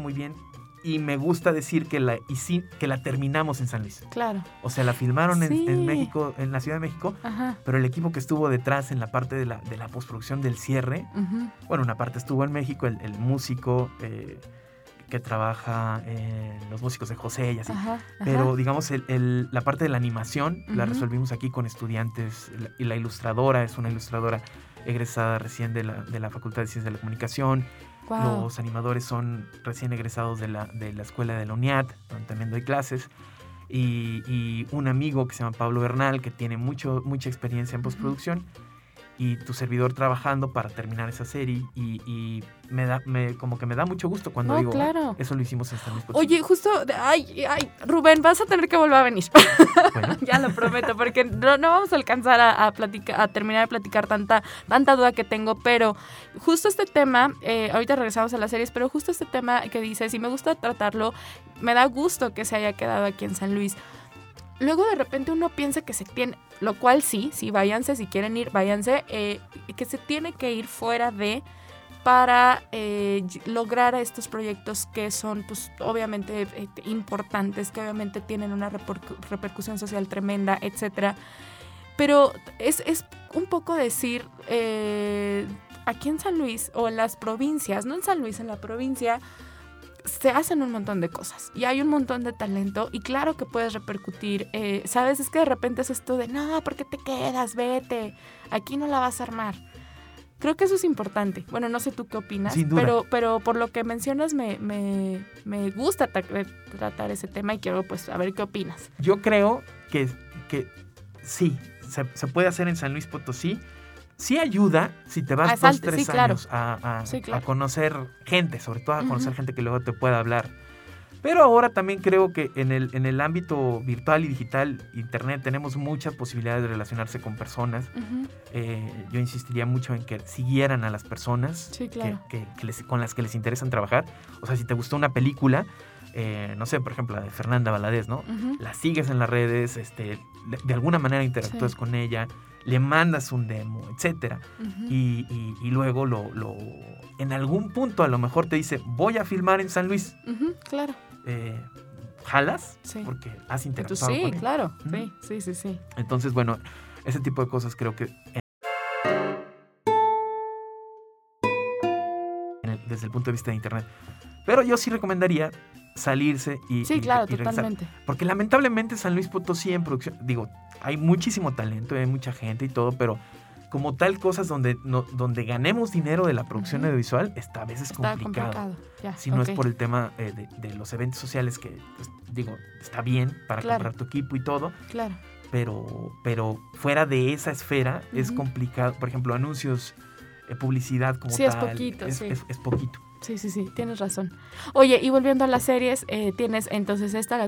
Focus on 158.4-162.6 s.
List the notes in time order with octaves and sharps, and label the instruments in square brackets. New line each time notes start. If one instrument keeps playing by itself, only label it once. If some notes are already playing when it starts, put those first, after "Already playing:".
[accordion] A4 C5 C#5 [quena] F5
[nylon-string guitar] D3 G3 [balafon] F#4 D#5
[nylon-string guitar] A4
B4
F4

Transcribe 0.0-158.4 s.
muy bien. Y me gusta decir que la, y que la terminamos en San Luis. Claro. O sea, la filmaron en, México, en la Ciudad de México, pero el equipo que estuvo detrás en la parte de la, de la postproducción del cierre, bueno, una parte estuvo en México, el, músico, que trabaja en los músicos de José y así. Pero digamos, el, la parte de la animación la resolvimos aquí con estudiantes y la ilustradora es una ilustradora egresada recién de la, de la Facultad de Ciencias de la Comunicación. Los animadores son recién egresados de la, de la escuela de la UNIAT, donde también doy clases. Y, y, un amigo que se llama Pablo Bernal, que tiene mucho, mucha experiencia en postproducción y tu servidor trabajando para terminar esa serie y, me da me, como que me da mucho gusto cuando digo claro. eso lo hicimos en San Oye, justo, ay, ay, Rubén, vas a tener que volver a venir. ya lo prometo, porque no, vamos a alcanzar a, platicar, a terminar de platicar tanta, tanta duda que tengo, pero justo este tema, eh, ahorita regresamos a las series, pero justo este tema que dices, y me gusta tratarlo, me da gusto que se haya quedado aquí en San Luis luego de repente uno piensa que se tiene, lo cual sí, sí, váyanse, si quieren ir, váyanse, eh, que se tiene que ir fuera de para eh, lograr estos proyectos que son, pues, obviamente eh, importantes, que obviamente tienen una repercusión social tremenda, etcétera. Pero es, es, un poco decir, aquí en San Luis o en las provincias, no en San Luis, en la provincia, se hacen un montón de cosas y hay un montón de talento y claro que puedes repercutir. Eh, Sabes, es que de repente es esto de, no, ¿por qué te quedas? Vete, aquí no la vas a armar. Creo que eso es importante. Bueno, no sé tú qué opinas, pero pero por lo que mencionas me, me, me gusta eh, tratar ese tema y quiero pues a ver qué opinas. Yo creo que, que sí, se, se puede hacer en San Luis Potosí sí ayuda si te vas dos, tres años a, conocer gente, sobre todo a conocer gente que luego te pueda hablar. Pero ahora también creo que en el, en el ámbito virtual y digital, Internet, tenemos muchas posibilidades de relacionarse con personas. Eh, yo insistiría mucho en que siguieran a las personas que, con las que les interesan trabajar. O sea, si te gustó una película, eh, no sé, por ejemplo, la de Fernanda Valadez, ¿no? La sigues en las redes, este, de, alguna manera interactúas con ella, le mandas un demo, etcétera. y, luego lo, lo, en algún punto a lo mejor te dice, voy a filmar en San Luis. claro. Eh, ¿Jalas? Sí. Porque has interactuado sí, claro. Sí, sí, sí, sí. Entonces, bueno, Ese tipo de cosas creo que